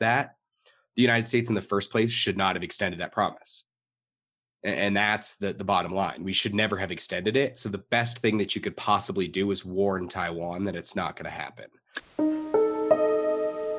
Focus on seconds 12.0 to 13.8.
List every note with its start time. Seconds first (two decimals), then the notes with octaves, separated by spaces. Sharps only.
12.19 D#4
12.54 A4
12.91 D#5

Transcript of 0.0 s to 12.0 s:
that. The United States, in the first place, should not have extended that promise. And that's the, the bottom line. We should never have extended it. So, the best thing that you could possibly do is warn Taiwan that it's not going to happen